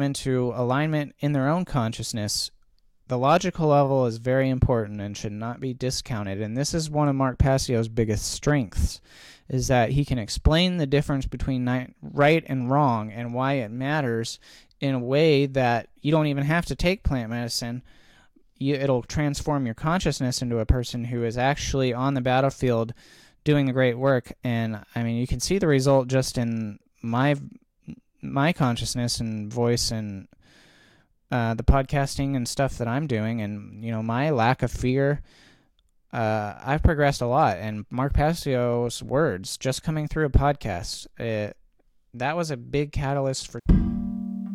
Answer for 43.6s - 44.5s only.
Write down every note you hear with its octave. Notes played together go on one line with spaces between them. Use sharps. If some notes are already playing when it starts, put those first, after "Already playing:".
G3 A#3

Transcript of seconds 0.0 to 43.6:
into alignment in their own consciousness the logical level is very important and should not be discounted. And this is one of mark passio's biggest strengths is that he can explain the difference between right and wrong and why it matters in a way that you don't even have to take plant medicine you, it'll transform your consciousness into a person who is actually on the battlefield doing the great work. And I mean, you can see the result just in my my consciousness and voice and uh, the podcasting and stuff that I'm doing, and you know my lack of fear. Uh, I've progressed a lot, and Mark Passio's words just coming through a podcast, that was a big catalyst for